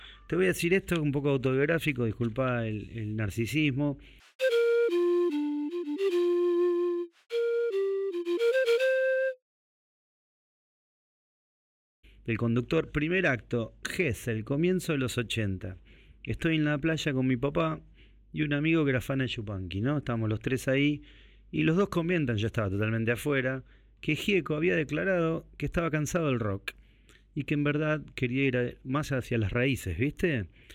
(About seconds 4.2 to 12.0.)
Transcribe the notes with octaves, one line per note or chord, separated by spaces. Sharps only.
C5
A#4
F4
D4
F4
D4
G4
F4
A#4
G4
F4
F4
A#4
C5
A#4
C5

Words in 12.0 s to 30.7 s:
del conductor. Primer acto, Gessel, comienzo de los 80. Estoy en la playa con mi papá y un amigo que era fan de Chupanqui, ¿no? Estábamos los tres ahí y los dos comentan, yo estaba totalmente afuera, que Gieco había declarado que estaba cansado del rock y que en verdad quería ir más hacia las raíces, ¿viste?